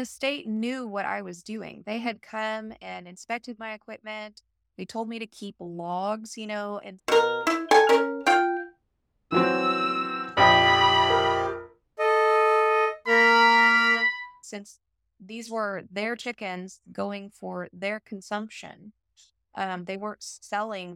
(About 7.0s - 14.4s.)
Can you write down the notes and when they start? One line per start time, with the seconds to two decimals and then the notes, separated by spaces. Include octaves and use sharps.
7.08 B2 A#4
7.47 E4
7.71 A4 G5 G#5
7.89 C#4 A#4
8.27 F4 G5
9.32 E3 F#3 C4 E6
10.37 A#1 F2 G4 D5 G5 B5
11.10 A#4
11.99 A4 D#5
13.08 A#3 A#4 A#5 B5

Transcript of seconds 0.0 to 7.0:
state knew what I was doing. They had come and inspected my equipment. They told me to keep logs, you know, and